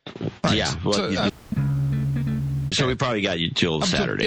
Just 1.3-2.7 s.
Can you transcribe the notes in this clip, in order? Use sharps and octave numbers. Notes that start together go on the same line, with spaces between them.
A3
D2 C#3 G#3
A3
A#3
A3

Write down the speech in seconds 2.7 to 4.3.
so, we probably got you till Saturday.